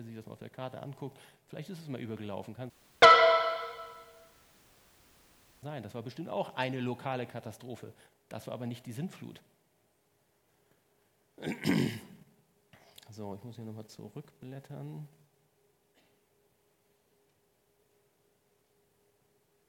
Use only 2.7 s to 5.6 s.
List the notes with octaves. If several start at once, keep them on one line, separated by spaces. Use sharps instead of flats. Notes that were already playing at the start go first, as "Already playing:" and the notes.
A#4 E5 B5 E6